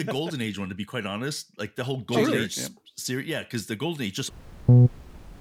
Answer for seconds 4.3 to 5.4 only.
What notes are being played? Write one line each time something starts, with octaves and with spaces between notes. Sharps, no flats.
B2